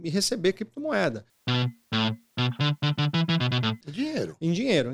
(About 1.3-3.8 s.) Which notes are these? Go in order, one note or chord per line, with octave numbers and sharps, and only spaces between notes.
B2
A2
B2
D3
D3
D3
E3
E3
B2
B2
A2